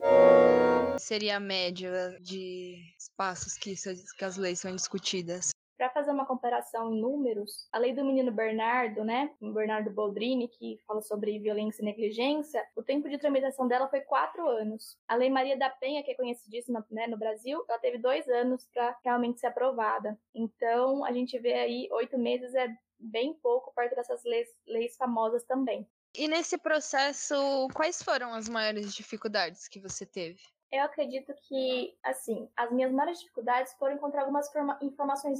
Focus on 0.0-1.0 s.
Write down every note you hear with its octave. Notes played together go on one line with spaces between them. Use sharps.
F2 B2 D#4 A#4 C#5 F5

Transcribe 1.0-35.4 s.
seria a média de espaços que, que as leis são discutidas? Para fazer uma comparação em números, a lei do menino Bernardo, né, Bernardo Boldrini, que fala sobre violência e negligência, o tempo de tramitação dela foi quatro anos. A lei Maria da Penha, que é conhecidíssima né, no Brasil, ela teve dois anos para realmente ser aprovada. Então, a gente vê aí oito meses é bem pouco perto dessas leis, leis famosas também. E nesse processo, quais foram as maiores dificuldades que você teve? Eu acredito que, assim, as minhas maiores dificuldades foram encontrar algumas informações